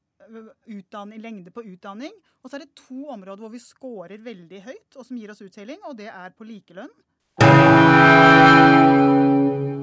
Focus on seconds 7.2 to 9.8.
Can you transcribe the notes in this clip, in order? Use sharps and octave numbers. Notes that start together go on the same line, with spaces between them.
C#3 E3 G5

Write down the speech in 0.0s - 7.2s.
utdanning, lengde på utdanning. Og så er det to områder hvor vi scorer veldig høyt, og som gir oss uttelling. Og det er på likelønn